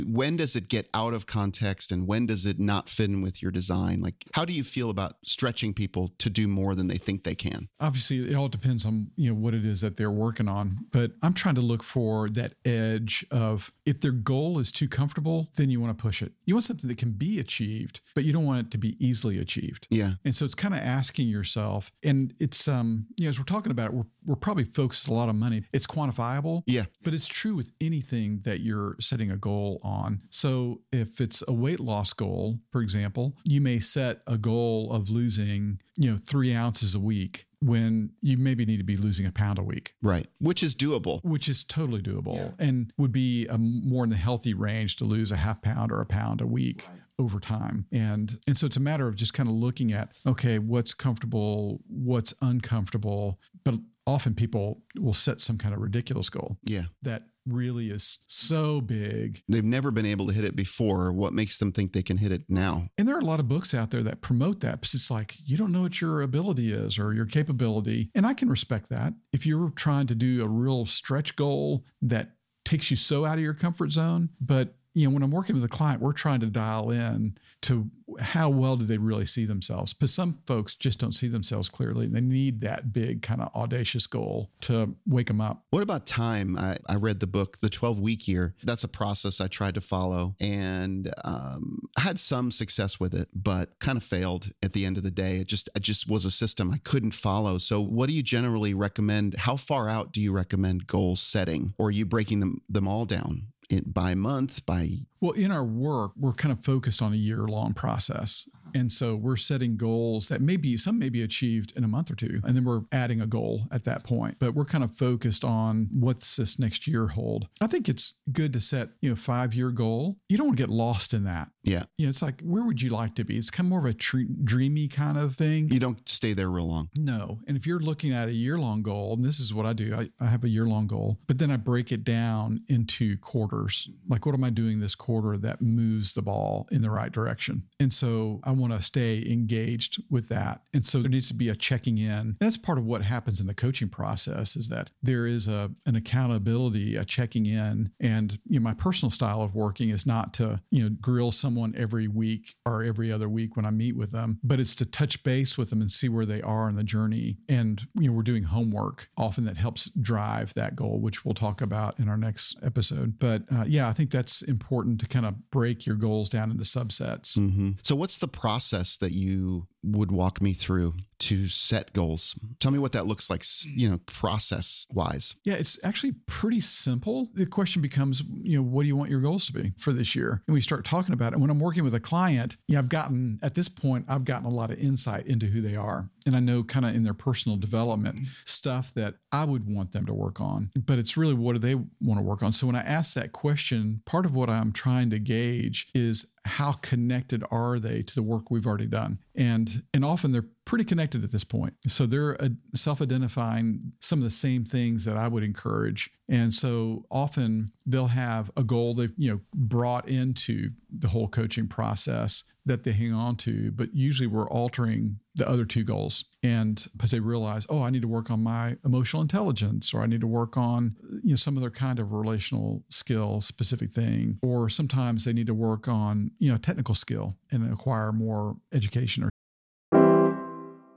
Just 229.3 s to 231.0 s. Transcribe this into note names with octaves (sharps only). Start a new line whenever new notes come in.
E3 G3 C4 E4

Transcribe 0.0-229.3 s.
When does it get out of context and when does it not fit in with your design? Like, how do you feel about stretching people to do more than they think they can? Obviously, it all depends on you know what it is that they're working on. But I'm trying to look for that edge of if their goal is too comfortable, then you want to push it. You want something that can be achieved, but you don't want it to be easily achieved. Yeah. And so it's kind of asking yourself, and it's um, you know, as we're talking about it, we're we're probably focused a lot of money. It's quantifiable. Yeah. But it's true with anything that you're setting a goal on. So if it's a weight loss goal, for example, you may set a goal of losing, you know, three ounces a week when you maybe need to be losing a pound a week. Right. Which is doable. Which is totally doable and would be a more in the healthy range to lose a half pound or a pound a week. over time and and so it's a matter of just kind of looking at okay what's comfortable what's uncomfortable but often people will set some kind of ridiculous goal Yeah. that really is so big They've never been able to hit it before. What makes them think they can hit it now? And there are a lot of books out there that promote that because it's like you don't know what your ability is or your capability. And I can respect that. If you're trying to do a real stretch goal that takes you so out of your comfort zone, but you know, when I'm working with a client, we're trying to dial in to how well do they really see themselves? Because some folks just don't see themselves clearly. And they need that big kind of audacious goal to wake them up. What about time? I, I read the book, The 12 Week Year. That's a process I tried to follow and um, had some success with it, but kind of failed at the end of the day. It just, it just was a system I couldn't follow. So, what do you generally recommend? How far out do you recommend goal setting? Or are you breaking them, them all down? By month, by Well, in our work, we're kind of focused on a year long process. And so we're setting goals that maybe some may be achieved in a month or two. And then we're adding a goal at that point. But we're kind of focused on what's this next year hold. I think it's good to set, you know, five year goal. You don't want to get lost in that. yeah. You know, it's like, where would you like to be? It's kind of more of a tre- dreamy kind of thing. You don't stay there real long. No. And if you're looking at a year long goal, and this is what I do, I, I have a year long goal, but then I break it down into quarters. Like, what am I doing this quarter that moves the ball in the right direction? And so I want to stay engaged with that. And so there needs to be a checking in. That's part of what happens in the coaching process is that there is a an accountability, a checking in. And you know, my personal style of working is not to, you know, grill someone every week or every other week when I meet with them, but it's to touch base with them and see where they are in the journey. And you know, we're doing homework often that helps drive that goal, which we'll talk about in our next episode. But uh, yeah, I think that's important to kind of break your goals down into subsets. hmm So, what's the process that you would walk me through to set goals. Tell me what that looks like, you know, process wise. Yeah, it's actually pretty simple. The question becomes, you know, what do you want your goals to be for this year? And we start talking about it. And when I'm working with a client, yeah, I've gotten at this point, I've gotten a lot of insight into who they are. And I know kind of in their personal development stuff that I would want them to work on. But it's really what do they want to work on? So when I ask that question, part of what I'm trying to gauge is how connected are they to the work we've already done? And and often they're pretty connected at this point. So they're uh, self-identifying some of the same things that I would encourage. And so often they'll have a goal they've you know brought into the whole coaching process that they hang on to, but usually we're altering the other two goals. And because they realize, oh, I need to work on my emotional intelligence, or I need to work on you know some other kind of relational skill, specific thing, or sometimes they need to work on you know technical skill and acquire more education or